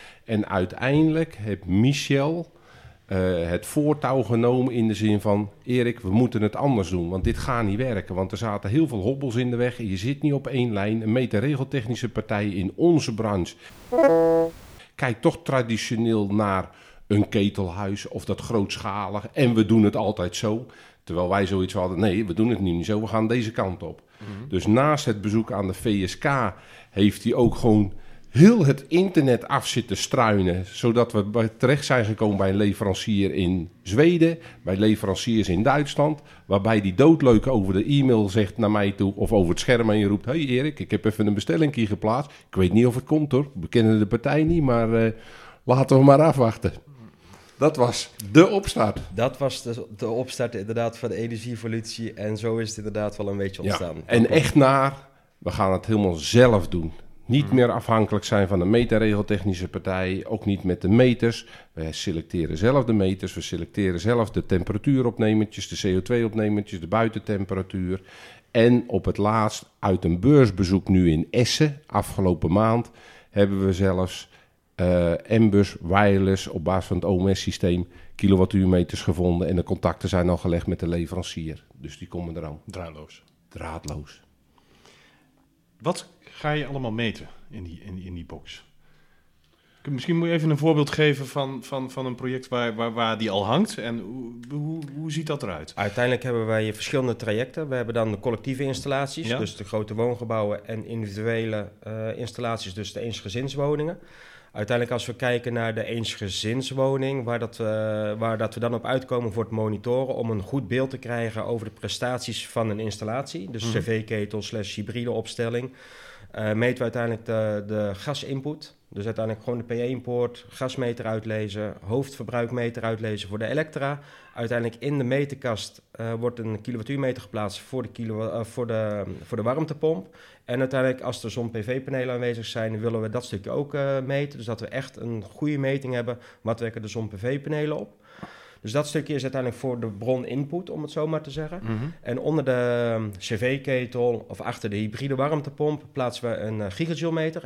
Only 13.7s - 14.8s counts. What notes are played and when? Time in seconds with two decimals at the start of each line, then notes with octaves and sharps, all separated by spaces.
13.92 B3
13.98 E4
14.03 C#4
14.08 E3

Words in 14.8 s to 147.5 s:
kijkt toch traditioneel naar een ketelhuis of dat grootschalig. En we doen het altijd zo. Terwijl wij zoiets hadden, nee, we doen het nu niet zo. We gaan deze kant op. Mhm. Dus naast het bezoek aan de VSK heeft hij ook gewoon heel het internet af zitten struinen. Zodat we terecht zijn gekomen bij een leverancier in Zweden, bij leveranciers in Duitsland. Waarbij die doodleuk over de e-mail zegt naar mij toe of over het scherm en je roept: Hey Erik, ik heb even een bestelling geplaatst. Ik weet niet of het komt hoor. We kennen de partij niet, maar uh, laten we maar afwachten. Dat was de opstart. Dat was de, de opstart inderdaad van de energievolutie. En zo is het inderdaad wel een beetje ontstaan. Ja, en echt naar, we gaan het helemaal zelf doen. Niet meer afhankelijk zijn van een meterregeltechnische partij, ook niet met de meters. We selecteren zelf de meters, we selecteren zelf de temperatuuropnemertjes, de CO2-opnemertjes, de buitentemperatuur. En op het laatst, uit een beursbezoek nu in Essen, afgelopen maand, hebben we zelfs uh, M-bus wireless op basis van het OMS-systeem kilowattuurmeters gevonden. En de contacten zijn al gelegd met de leverancier. Dus die komen eraan. Draadloos. Draadloos. Wat ga je allemaal meten in die, in, in die box? Misschien moet je even een voorbeeld geven van, van, van een project waar, waar, waar die al hangt. En hoe, hoe, hoe ziet dat eruit? Uiteindelijk hebben wij verschillende trajecten. We hebben dan de collectieve installaties, dus de grote woongebouwen en individuele uh, installaties, dus de eensgezinswoningen. Uiteindelijk als we kijken naar de eensgezinswoning, waar, dat, uh, waar dat we dan op uitkomen voor het monitoren... om een goed beeld te krijgen over de prestaties van een installatie. Dus mhm. cv-ketel slash hybride opstelling. Uh, meten we uiteindelijk de, de gasinput. Dus uiteindelijk gewoon de P1-poort, gasmeter uitlezen, hoofdverbruikmeter uitlezen voor de elektra. Uiteindelijk in de meterkast uh, wordt een kilowattuurmeter geplaatst voor de, kilo, uh, voor, de, voor de warmtepomp. En uiteindelijk als er zon-PV-panelen aanwezig zijn, willen we dat stukje ook uh, meten. Dus dat we echt een goede meting hebben, wat werken de zon-PV-panelen op. Dus dat stukje is uiteindelijk voor de bron input, om het zo maar te zeggen. Mhm. En onder de um, cv-ketel of achter de hybride warmtepomp plaatsen we een uh, gigajoulemeter,